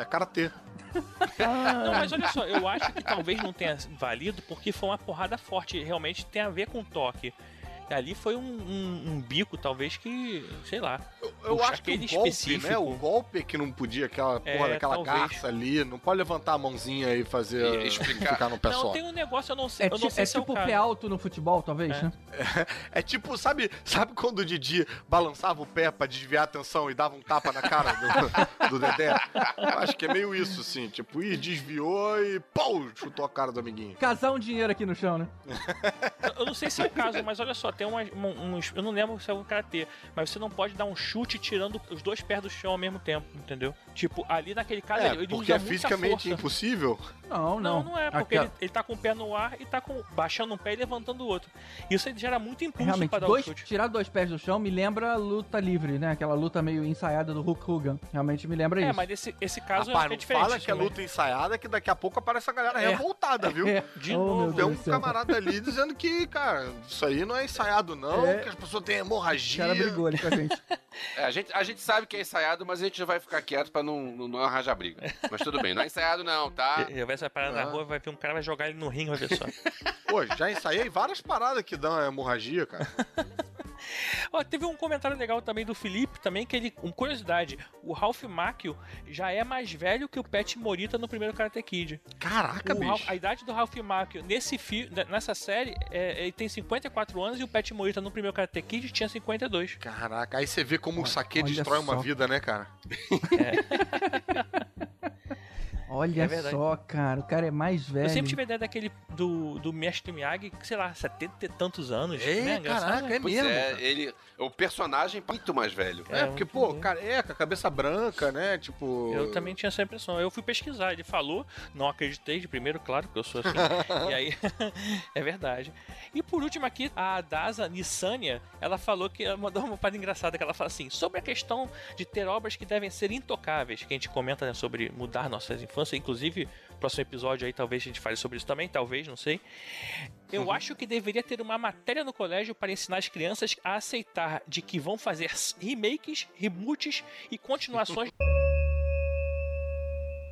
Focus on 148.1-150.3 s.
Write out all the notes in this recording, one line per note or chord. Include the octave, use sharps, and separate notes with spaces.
D2 C#5 D#7 E7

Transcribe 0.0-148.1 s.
karatê. Não, mas olha só, eu acho que talvez não tenha valido porque foi uma porrada forte. Realmente tem a ver com toque. Ali foi um, um- um bico, talvez que, sei lá. Eu O acho que o golpe, específico. né? O golpe é que não podia, aquela É, porra daquela talvez. garça ali. Não pode levantar a mãozinha e fazer. E explicar. ficar no pé Não, só. tem um negócio, eu não sei, é, eu não sei é se é o tipo caso. pé alto no futebol, talvez, É. né? É tipo, sabe, sabe quando o Didi balançava o pé pra desviar a atenção e dava um tapa na cara do, do Dedé? Eu acho que é meio isso, assim. Tipo, ih, desviou e pô, chutou a cara do amiguinho. Casar um dinheiro aqui no chão, né? Eu não sei se é o caso, mas olha só, tem umas- um- uns. Eu não lembro se é o karatê, mas você não pode dar um chute tirando os dois pés do chão ao mesmo tempo, entendeu? Tipo, ali naquele caso É, ele, ele porque usa é muita fisicamente força. impossível. Não, Não, não. não é, porque Aquela- ele, ele tá com o pé no ar e tá com, baixando um pé e levantando o outro. Isso aí gera muito impulso Realmente, pra dar dois, o chute. tirar dois pés do chão me lembra luta livre, né? Aquela luta meio ensaiada do Hulk Hogan. Realmente me lembra É, isso. mas esse, esse caso Rapaz, é, é não diferente. fala que é luta ensaiada que daqui a pouco aparece a galera É. revoltada, viu? É. De Oh, novo. Tem um camarada ali dizendo que, cara, isso aí não é ensaiado, não, É. que as pessoas têm O hemorragia. cara brigou ali com a gente. É, a, gente, a gente sabe que é ensaiado, mas a gente vai ficar quieto pra não, não, não arranjar briga. Mas tudo bem, não é ensaiado não, tá? Ele vai parar na rua, vai ver um cara, vai jogar ele no ringue, vai ver só. Pô, já ensaiei várias paradas que dão hemorragia, cara. Ó, teve um comentário legal também do Felipe, também, que ele. Com curiosidade, o Ralph Macchio já é mais velho que o Pet Morita no primeiro Karate Kid. Caraca, O bicho. Ralph- a idade do Ralph Macchio nesse fi, nessa série, é, ele tem 54 anos e o Pet Morita no primeiro Karate Kid tinha 52. Caraca, aí você vê como o saque olha destrói uma só. vida, né, cara? Olha É só, cara, o cara é mais velho. Eu sempre tive a ideia daquele do, do Mestre Miyagi, que, sei lá, 70 e tantos anos. né? Engraçado, caraca, é Pois mesmo. é, cara. ele. O personagem é muito mais velho. É, É, porque, pô, bem. careca, cabeça branca, né? Tipo. Eu também tinha essa impressão. Eu fui pesquisar, ele falou, não acreditei de primeiro, claro, que eu sou assim. e aí, é verdade. E por último aqui, a Daza Nissania, ela falou que ela mandou uma parada engraçada que ela fala assim: sobre a questão de ter obras que devem ser intocáveis, que a gente comenta né, sobre mudar nossas infâncias, inclusive, próximo episódio aí talvez a gente fale sobre isso também, talvez, não sei. Eu acho que deveria ter uma matéria no colégio para ensinar as crianças a aceitar de que vão fazer remakes, reboots e continuações